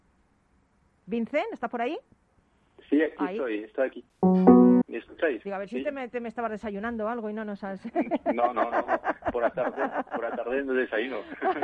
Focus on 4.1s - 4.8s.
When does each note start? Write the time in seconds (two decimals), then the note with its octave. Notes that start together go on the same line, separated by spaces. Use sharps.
4.23 F#3
4.47 B3 F#4